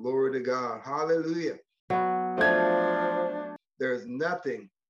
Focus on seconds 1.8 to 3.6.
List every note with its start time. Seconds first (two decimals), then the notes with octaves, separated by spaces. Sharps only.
1.90 F#3 B3
2.38 F3 A3 D4 G#6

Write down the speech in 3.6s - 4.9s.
There is nothing